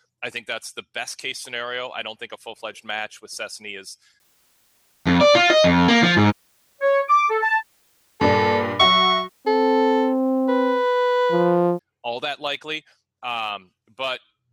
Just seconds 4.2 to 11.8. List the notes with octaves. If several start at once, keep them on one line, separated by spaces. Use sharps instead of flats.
F2
D5
F4
D#5
F2
A#3
F3
G#2
C#5
D6
A4
A5
G2 A#2 D4 A4
F#3 F#4 E5 C#6
C4 A4
B4
F3